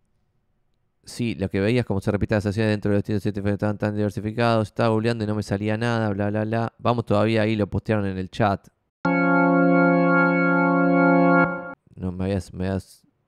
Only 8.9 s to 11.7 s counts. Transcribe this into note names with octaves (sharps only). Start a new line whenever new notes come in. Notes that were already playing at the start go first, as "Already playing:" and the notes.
F3 C#4